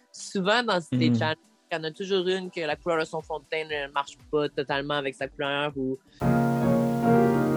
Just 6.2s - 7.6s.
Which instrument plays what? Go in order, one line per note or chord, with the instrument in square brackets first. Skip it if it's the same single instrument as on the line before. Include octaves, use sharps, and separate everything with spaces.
[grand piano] C#3 F3 A#3 [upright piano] D#5
[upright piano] D#5
[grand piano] C#3 F3 A#3 [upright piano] C#5
[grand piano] C#3 F3 A#3 [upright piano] A#4
[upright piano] G4
F4
D#4